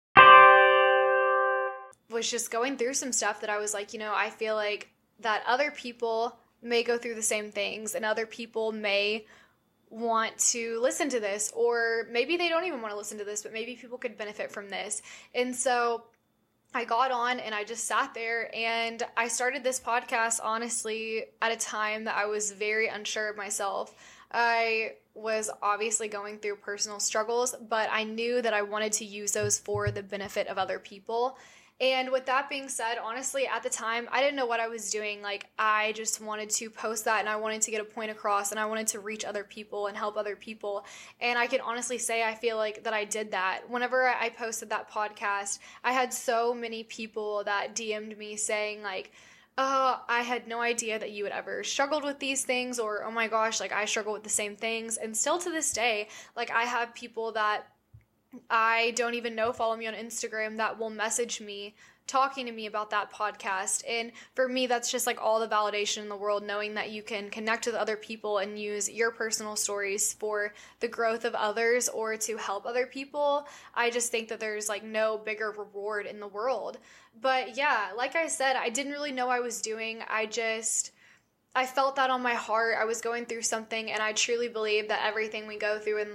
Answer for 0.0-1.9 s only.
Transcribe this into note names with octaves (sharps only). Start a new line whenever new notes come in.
G4 C5 D5